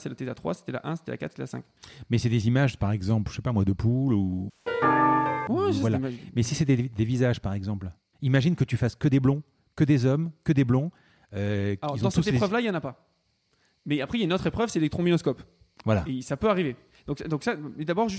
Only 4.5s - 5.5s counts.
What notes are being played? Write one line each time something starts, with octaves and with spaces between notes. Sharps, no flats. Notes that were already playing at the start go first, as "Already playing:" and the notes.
A#4 B4
C3 D#3 A4 D5 G#5
C5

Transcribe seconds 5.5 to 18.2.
Ouais, voilà. Mais si c'est des, des visages, par exemple, imagine que tu fasses que des blonds, que des hommes, que des blonds. euh, Alors, dans cette tous les- épreuve-là, il n'y en a pas. Mais après, il y a une autre épreuve, c'est l'électrominoscope. Voilà. Et ça peut arriver. Donc, donc ça, mais d'abord, juste.